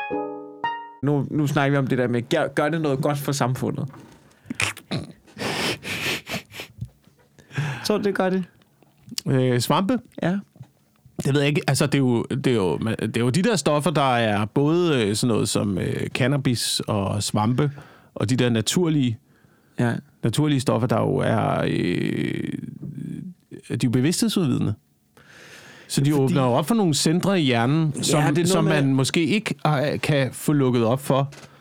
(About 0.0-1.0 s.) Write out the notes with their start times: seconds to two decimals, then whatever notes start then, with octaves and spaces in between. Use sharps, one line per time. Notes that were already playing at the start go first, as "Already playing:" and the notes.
Already playing: G#5
0.11 D4 G#4 B4
0.64 A#5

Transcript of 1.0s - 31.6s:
Nu, nu snakker vi om det der med, gør, gør det noget godt for samfundet? Så det gør det. Øh, svampe? Ja. Det ved jeg ikke. Altså, det er, jo, det, er jo, det er jo de der stoffer, der er både øh, sådan noget som øh, cannabis og svampe, og de der naturlige, Ja. Naturlige stoffer, der jo er, øh, de er jo bevidsthedsudvidende. Så de fordi- åbner jo op for nogle centre i hjernen, som, det noget som med- man måske ikke øh, kan få lukket op for